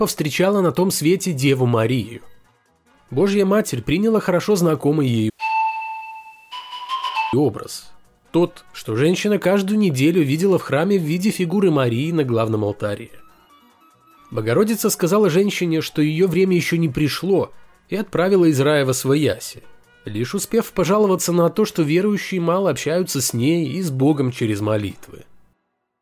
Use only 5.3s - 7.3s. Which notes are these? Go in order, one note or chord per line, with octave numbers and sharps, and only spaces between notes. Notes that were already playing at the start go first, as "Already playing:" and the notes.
A5
B5
B5
C6
B5
A5